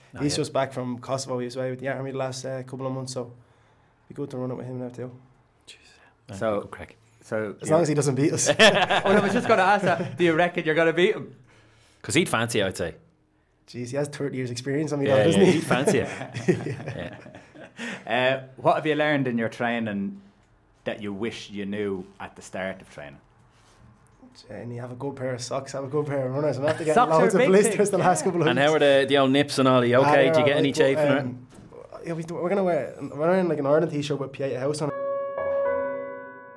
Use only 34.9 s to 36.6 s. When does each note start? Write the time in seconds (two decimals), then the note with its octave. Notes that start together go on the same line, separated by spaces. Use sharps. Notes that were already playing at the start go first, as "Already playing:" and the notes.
Already playing: C#5
35.38 C#5
35.65 B4